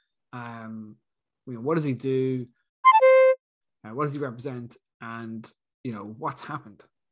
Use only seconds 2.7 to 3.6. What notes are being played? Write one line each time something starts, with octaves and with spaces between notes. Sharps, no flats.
C6
A5
C5